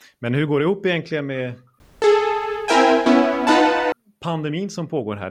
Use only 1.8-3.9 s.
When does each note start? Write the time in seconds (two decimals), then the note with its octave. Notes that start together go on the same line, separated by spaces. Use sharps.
2.02 G#4 A4
2.68 C4 E4 A#4 E5 G5 G#5
3.06 B3 C#4 E4
3.47 D#4 F4 B4 F#5 A5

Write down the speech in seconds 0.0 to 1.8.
Men hur går det ihop egentligen med